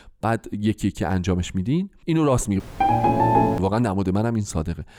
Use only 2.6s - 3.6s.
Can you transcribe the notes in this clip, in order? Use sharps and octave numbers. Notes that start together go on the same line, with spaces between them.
G5
A#2 G#5
F3 A3 C#4 G#5
A#2 A5
F3 A3 C#4 G#5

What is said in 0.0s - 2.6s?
بعد یکی که انجامش میدین اینو راست میگه.